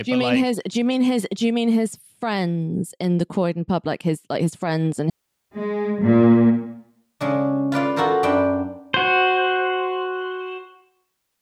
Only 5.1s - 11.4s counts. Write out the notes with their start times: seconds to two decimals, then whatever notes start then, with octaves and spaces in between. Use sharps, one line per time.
5.55 G#3
6.02 A#2
7.20 C#3 G#3 D4
7.72 F4 B4 D5 F5
7.96 F4 F#4 A4 A#4 C5
8.23 F#2 D4 G5 B5
8.94 F#4 C5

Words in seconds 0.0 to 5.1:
Do you mean like, his? Do you mean his? Do you mean his friends in the Croydon pub, like his like his friends and